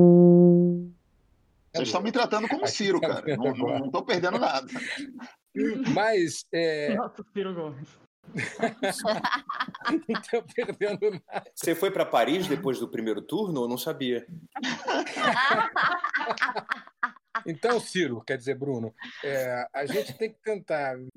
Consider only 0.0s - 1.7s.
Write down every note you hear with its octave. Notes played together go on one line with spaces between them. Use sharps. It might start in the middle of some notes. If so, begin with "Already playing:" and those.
Already playing: F3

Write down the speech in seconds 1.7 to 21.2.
Vocês estão me tratando como Ciro, tá cara. Não estou perdendo nada. Mas. É... Nossa, Ciro Gomes. então, perdendo nada. Você foi para Paris depois do primeiro turno ou não sabia? Então, Ciro, quer dizer, Bruno, é, a gente tem que tentar